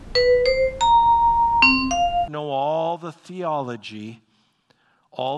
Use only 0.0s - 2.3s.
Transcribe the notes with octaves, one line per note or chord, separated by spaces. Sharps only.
B4
C5
A#5
C4
F5